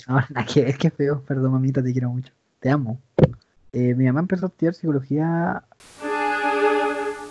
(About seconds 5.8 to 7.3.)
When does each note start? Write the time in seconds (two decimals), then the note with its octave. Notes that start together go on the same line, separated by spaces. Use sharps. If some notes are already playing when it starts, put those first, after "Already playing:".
6.00 D4 G#4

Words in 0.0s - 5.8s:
No, nada que ver, qué feo. Perdón, mamita, te quiero mucho. Te amo. Eh, mi mamá empezó a estudiar psicología